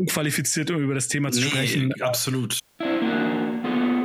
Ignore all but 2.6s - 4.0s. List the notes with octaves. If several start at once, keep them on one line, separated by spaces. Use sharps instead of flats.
C4 D4 E4
A#3 D4 F#4
B3 F4 G#4 A4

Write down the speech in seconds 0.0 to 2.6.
unqualifiziert, um über das Thema zu nee, sprechen. Absolut.